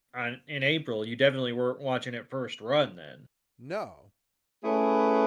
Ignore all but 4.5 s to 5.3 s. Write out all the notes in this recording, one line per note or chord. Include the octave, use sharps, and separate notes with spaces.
A3 C#4 E4 G#4 B4